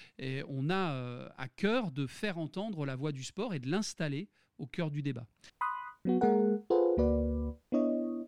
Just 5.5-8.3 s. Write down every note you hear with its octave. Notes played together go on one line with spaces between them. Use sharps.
B5 C6 D#6 F#6
F#3 B3 F#4
G#3 A#3 G#4 A#4 F#5
F4 G#4 A4 B4 C5 F#5
D2 A#3 F#4 B4 D5
B3 D4 E4 C#5 D#5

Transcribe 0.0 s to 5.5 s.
on a à cœur de faire entendre la voix du sport et de l'installer au cœur du débat.